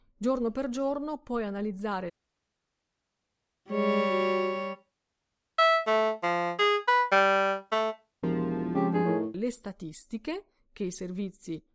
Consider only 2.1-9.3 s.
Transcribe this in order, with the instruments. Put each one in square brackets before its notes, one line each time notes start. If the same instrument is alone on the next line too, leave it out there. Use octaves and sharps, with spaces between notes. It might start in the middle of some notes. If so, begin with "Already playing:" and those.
[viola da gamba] G3 C#5 [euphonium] G#3
[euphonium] F#4
[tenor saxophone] E5
A3
F3
G#4
B4
G3
A3
[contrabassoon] E1 [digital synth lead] F3 [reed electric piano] G4 A#4
[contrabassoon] C#3 [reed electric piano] G#3 C4 [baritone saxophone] G4
[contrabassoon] G2 [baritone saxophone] G#4
[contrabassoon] A2 [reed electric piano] D#4 A#4 C#5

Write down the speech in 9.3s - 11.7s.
le statistiche che i servizi